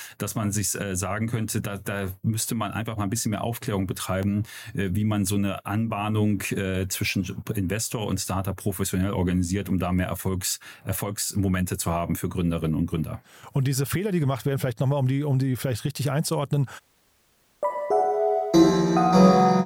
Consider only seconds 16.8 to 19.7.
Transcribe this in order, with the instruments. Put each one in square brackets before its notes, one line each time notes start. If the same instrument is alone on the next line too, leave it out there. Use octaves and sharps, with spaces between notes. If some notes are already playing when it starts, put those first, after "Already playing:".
[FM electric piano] D5 B5
G#4 E5 F#5
[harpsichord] D#2 F3 E5 [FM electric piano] E4
[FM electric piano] F5 F#5 D#6
[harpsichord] C#2 E3 F#3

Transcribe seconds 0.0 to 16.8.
dass man sich äh, sagen könnte, da, da müsste man einfach mal ein bisschen mehr Aufklärung betreiben, wie man so eine Anbahnung zwischen Investor und Startup professionell organisiert, um da mehr Erfolgs, Erfolgsmomente zu haben für Gründerinnen und Gründer. Und diese Fehler, die gemacht werden, vielleicht nochmal, um die, um die vielleicht richtig einzuordnen,